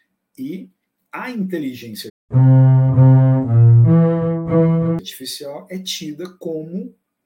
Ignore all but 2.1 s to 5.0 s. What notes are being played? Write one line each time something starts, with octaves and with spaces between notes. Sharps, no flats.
C3
C3
A#2
E3
E3